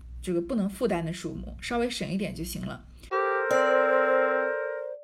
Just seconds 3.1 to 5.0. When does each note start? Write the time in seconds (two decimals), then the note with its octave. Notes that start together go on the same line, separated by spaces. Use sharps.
3.12 G4 A4 A#4 C5
3.51 C4 D5